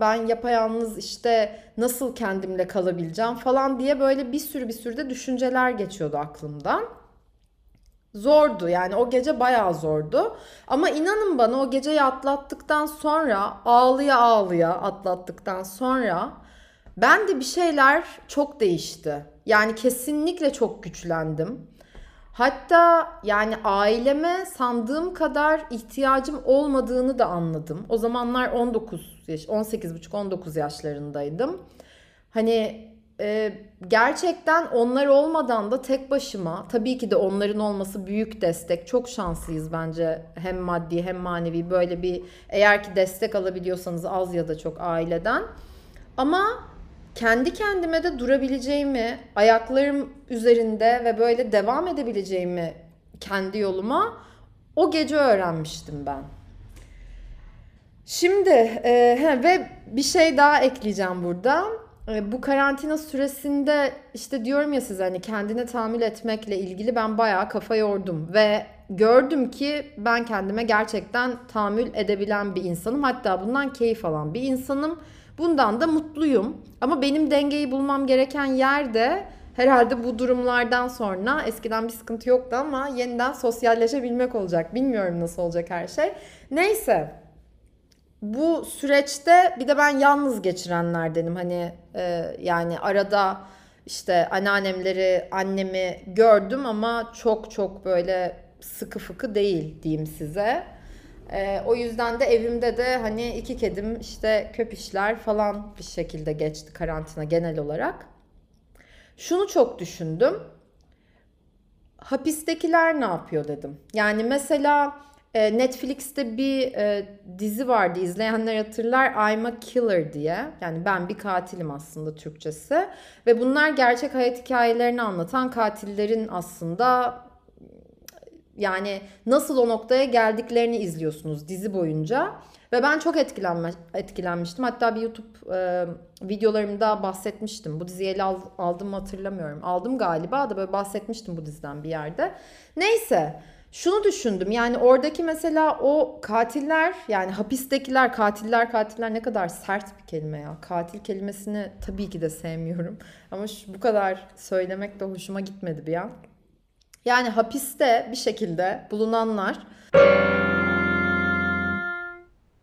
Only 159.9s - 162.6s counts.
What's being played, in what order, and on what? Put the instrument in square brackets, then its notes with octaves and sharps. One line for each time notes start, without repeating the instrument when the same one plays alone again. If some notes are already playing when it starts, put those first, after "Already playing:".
[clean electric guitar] F2 G3 [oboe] F4 [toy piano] B4 D5 D6 [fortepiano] C#5